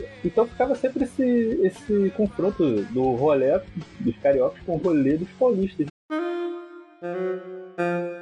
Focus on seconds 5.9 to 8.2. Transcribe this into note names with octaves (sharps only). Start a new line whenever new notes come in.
D#4
F4
F3
F#3
F3